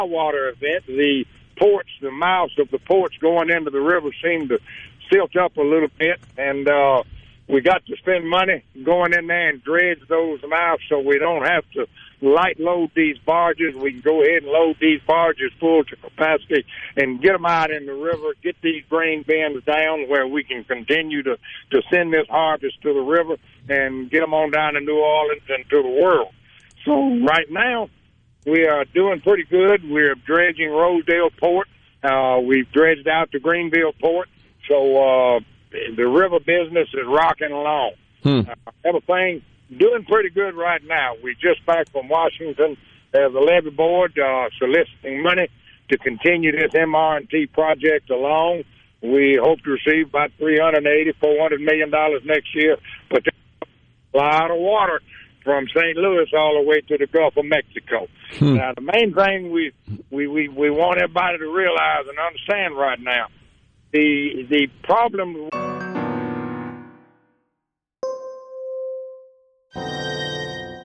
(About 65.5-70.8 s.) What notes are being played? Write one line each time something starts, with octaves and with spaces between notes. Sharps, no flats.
G1 F#3 B3 D5 C#6 E7
F#3 G6
F#2 A#2 D#3 B3 C#4 D4
C5
B1 F2 D3 B3 C4 D#4 G6 A#6